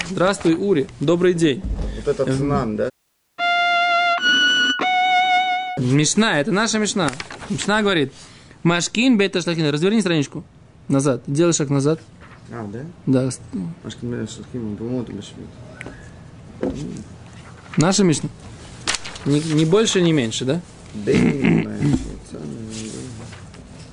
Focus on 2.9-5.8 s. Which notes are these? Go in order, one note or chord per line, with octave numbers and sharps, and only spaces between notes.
F5
F#6
F#5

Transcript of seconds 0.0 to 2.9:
Здравствуй, Ури, добрый день. Вот это Тнан, да?